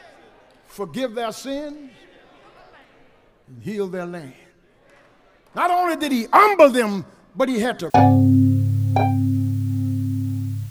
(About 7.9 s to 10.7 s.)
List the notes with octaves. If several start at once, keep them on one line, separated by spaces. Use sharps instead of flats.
G#2 C#3 C4 D5 F#5 G#5
G5